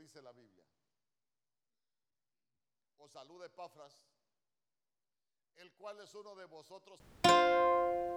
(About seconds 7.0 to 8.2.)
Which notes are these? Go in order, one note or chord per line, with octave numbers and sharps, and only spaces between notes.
F4 C5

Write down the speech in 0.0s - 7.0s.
dice la Biblia. Os saluda Epafras, el cual es uno de vosotros,